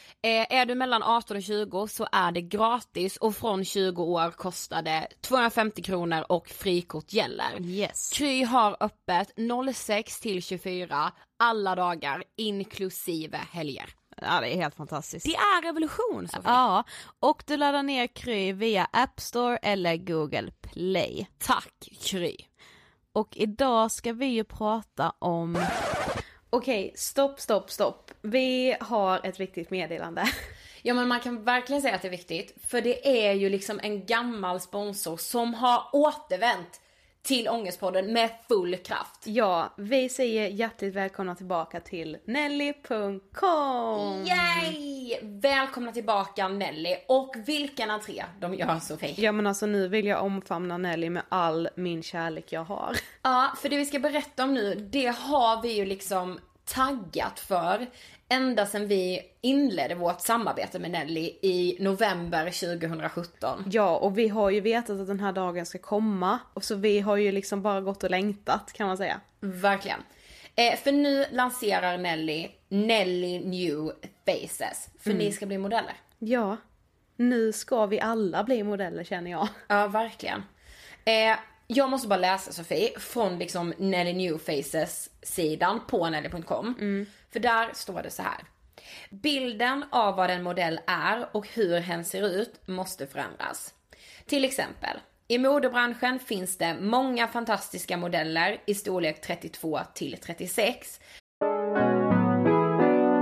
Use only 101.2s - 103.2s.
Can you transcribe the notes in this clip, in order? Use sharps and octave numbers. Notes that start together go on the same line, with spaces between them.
G#3 D4 A4
B2 G#3 C#4 F#4
A2 F#3 B3
E3 A3 E4 G#4
F#3 B3 D4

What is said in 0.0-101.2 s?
Eh, är du mellan 18 och 20 så är det gratis och från 20 år kostar det 250 kronor och frikort gäller. Yes. Kry har öppet 06 till 24 alla dagar inklusive helger. Ja det är helt fantastiskt. Det är revolution Sofie. Ja, och du laddar ner Kry via App Store eller Google Play. Tack Kry. Och idag ska vi ju prata om... Okej, stopp, stopp, stopp. Vi har ett viktigt meddelande. Ja men man kan verkligen säga att det är viktigt, för det är ju liksom en gammal sponsor som har återvänt till Ångestpodden med full kraft. Ja, vi säger hjärtligt välkomna tillbaka till Nelly.com! Yay! Välkomna tillbaka Nelly och vilken entré de gör Sofie. Ja men alltså nu vill jag omfamna Nelly med all min kärlek jag har. Ja, för det vi ska berätta om nu, det har vi ju liksom taggat för ända sedan vi inledde vårt samarbete med Nelly i november 2017. Ja, och vi har ju vetat att den här dagen ska komma. Och så vi har ju liksom bara gått och längtat kan man säga. Verkligen. Eh, för nu lanserar Nelly Nelly New Faces. För ni ska bli modeller. Ja, nu ska vi alla bli modeller känner jag. Ja, verkligen. Eh, jag måste bara läsa Sofie från liksom Nelly New Faces sidan på nelly.com. För där står det så här. Bilden av vad en modell är och hur hen ser ut måste förändras. Till exempel, i modebranschen finns det många fantastiska modeller i storlek 32 till 36.